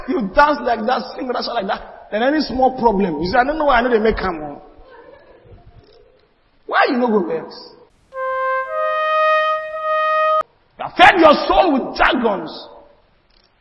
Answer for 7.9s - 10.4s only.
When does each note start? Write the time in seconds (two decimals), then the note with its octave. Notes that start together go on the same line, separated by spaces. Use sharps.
8.15 C5
8.68 D#5
9.73 D#5